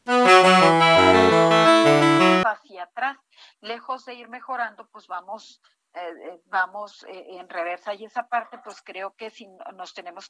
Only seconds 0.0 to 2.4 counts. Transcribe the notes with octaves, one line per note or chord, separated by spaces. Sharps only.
B3
F#3
F#3
E3
E4
F#2
A3
E3
A3
E4
D3
E4
F#3